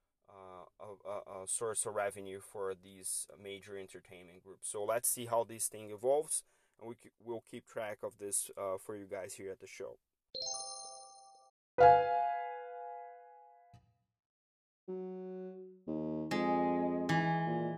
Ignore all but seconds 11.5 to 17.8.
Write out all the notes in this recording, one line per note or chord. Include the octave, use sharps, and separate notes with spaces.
B4 F5 G#5
F#3
D#2
F2 G#3
E3
A#2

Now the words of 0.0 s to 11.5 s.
uh, a, a, source of revenue for these major entertainment groups. So let's see how this thing evolves, and we will keep track of this uh, for you guys here at the show.